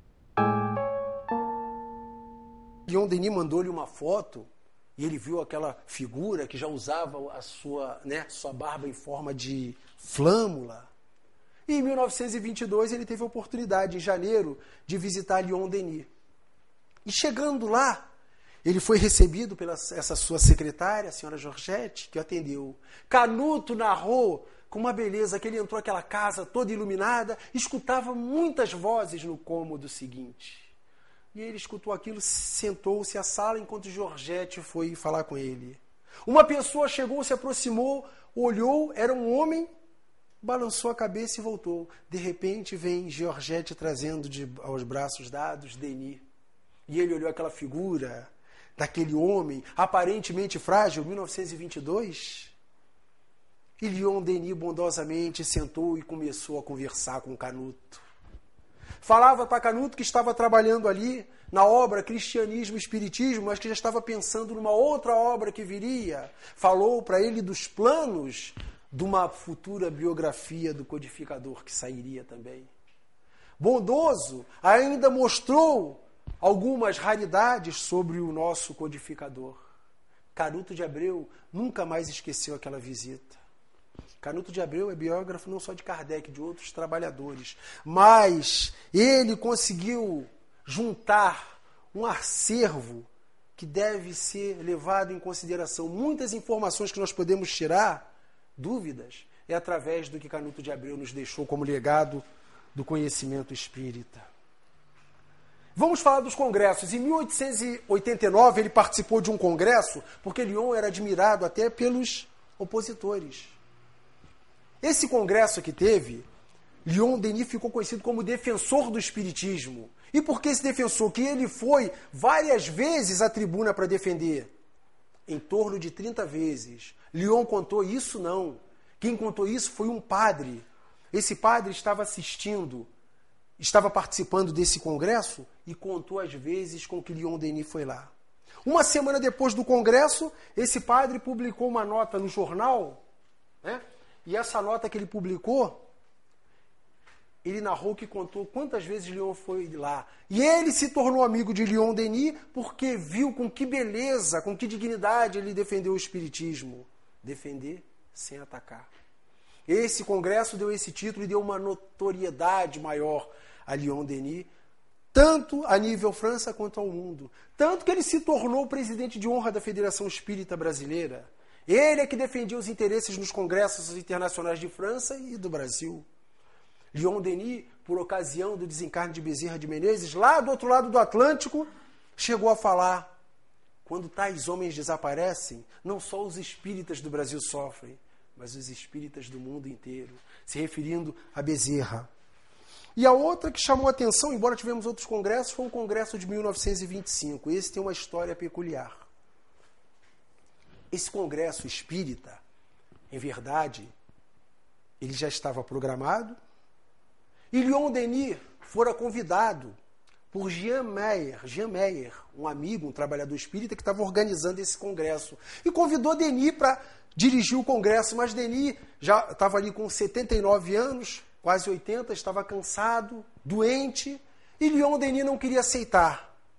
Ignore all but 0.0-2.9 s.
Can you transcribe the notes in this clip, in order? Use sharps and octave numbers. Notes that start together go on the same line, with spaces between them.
A2 G#3 G5 G#5 D6 E6
C#5
A#3 A5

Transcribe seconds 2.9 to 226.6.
Leon Denis mandou-lhe uma foto e ele viu aquela figura que já usava a sua, né, sua barba em forma de flâmula. E em 1922, ele teve a oportunidade, em janeiro, de visitar Leon Denis. E chegando lá, ele foi recebido pela essa sua secretária, a senhora Georgette, que o atendeu. Canuto narrou com uma beleza que ele entrou naquela casa toda iluminada, escutava muitas vozes no cômodo seguinte. E ele escutou aquilo, sentou-se à sala enquanto Georgette foi falar com ele. Uma pessoa chegou, se aproximou, olhou, era um homem, balançou a cabeça e voltou. De repente vem Georgette trazendo de, aos braços dados Denis. E ele olhou aquela figura daquele homem aparentemente frágil, 1922, E Leon Denis bondosamente sentou e começou a conversar com Canuto. Falava para Canuto que estava trabalhando ali na obra Cristianismo e Espiritismo, mas que já estava pensando numa outra obra que viria. Falou para ele dos planos de uma futura biografia do codificador que sairia também. Bondoso ainda mostrou algumas raridades sobre o nosso codificador. Canuto de Abreu nunca mais esqueceu aquela visita. Canuto de Abreu é biógrafo não só de Kardec, de outros trabalhadores, mas ele conseguiu juntar um acervo que deve ser levado em consideração. Muitas informações que nós podemos tirar, dúvidas, é através do que Canuto de Abreu nos deixou como legado do conhecimento espírita. Vamos falar dos congressos. Em 1889 ele participou de um congresso porque Lyon era admirado até pelos opositores. Esse congresso que teve, Leon Denis ficou conhecido como defensor do espiritismo. E por que esse defensor? Que ele foi várias vezes à tribuna para defender. Em torno de 30 vezes. Leon contou isso não. Quem contou isso foi um padre. Esse padre estava assistindo, estava participando desse congresso e contou as vezes com que Leon Denis foi lá. Uma semana depois do congresso, esse padre publicou uma nota no jornal, né? E essa nota que ele publicou, ele narrou que contou quantas vezes Leon foi lá. E ele se tornou amigo de Leon Denis porque viu com que beleza, com que dignidade ele defendeu o Espiritismo. Defender sem atacar. Esse congresso deu esse título e deu uma notoriedade maior a Leon Denis, tanto a nível França quanto ao mundo. Tanto que ele se tornou presidente de honra da Federação Espírita Brasileira. Ele é que defendia os interesses nos congressos internacionais de França e do Brasil. Leon Denis, por ocasião do desencarne de Bezerra de Menezes, lá do outro lado do Atlântico, chegou a falar: quando tais homens desaparecem, não só os espíritas do Brasil sofrem, mas os espíritas do mundo inteiro, se referindo a Bezerra. E a outra que chamou atenção, embora tivemos outros congressos, foi um congresso de 1925. Esse tem uma história peculiar. Esse congresso espírita, em verdade, ele já estava programado. E Leon Denis fora convidado por Jean Meyer, Jean Meyer, um amigo, um trabalhador espírita que estava organizando esse congresso. E convidou Denis para dirigir o congresso, mas Denis já estava ali com 79 anos, quase 80, estava cansado, doente, e Leon Denis não queria aceitar.